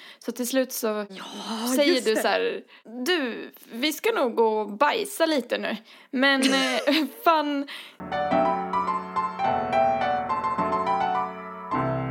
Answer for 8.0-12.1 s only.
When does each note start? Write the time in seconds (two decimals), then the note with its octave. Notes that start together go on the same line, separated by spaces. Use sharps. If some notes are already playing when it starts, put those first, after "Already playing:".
Already playing: F#1 E2 D3 F#3 A3
8.12 D5 F#5
8.31 F#2 F#3 A3 E5 G5
8.45 G5 B5
8.73 B5 D6
8.87 A5 C6
9.16 A5 C6
9.39 G5
9.44 F#1 E2 B2 A3 F#5 A5
9.73 E5 G5
10.01 D5 F#5
10.29 A5 C6
10.44 A5 C6
10.58 F#2 F#3 A3 A5 C6
10.72 A5 C6
10.86 G5 B5
11.00 F#5 A5
11.15 B5 D6
11.71 C2 C3 E3 A3 A5 C6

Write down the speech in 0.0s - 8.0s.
Så till slut så säger just du så här, du, vi ska nog gå och bajsa lite nu. Men eh, fan,